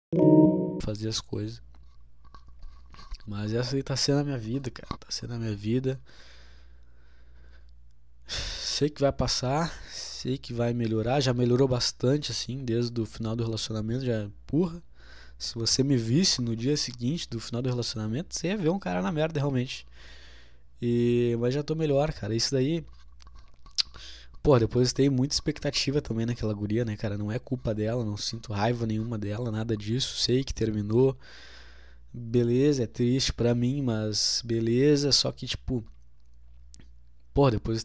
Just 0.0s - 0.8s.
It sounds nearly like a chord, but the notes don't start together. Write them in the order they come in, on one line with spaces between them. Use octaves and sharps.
E3 F#3 D#4 D3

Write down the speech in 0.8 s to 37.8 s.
fazer as coisas. Mas essa aí tá sendo a minha vida, cara. Tá sendo a minha vida. Sei que vai passar, sei que vai melhorar, já melhorou bastante assim, desde o final do relacionamento, já porra. Se você me visse no dia seguinte do final do relacionamento, você ia ver um cara na merda realmente. E mas já tô melhor, cara. Isso daí Pô, depois tem muita expectativa também naquela guria, né, cara? Não é culpa dela, não sinto raiva nenhuma dela, nada disso. Sei que terminou. Beleza, é triste para mim, mas beleza, só que tipo pô, depois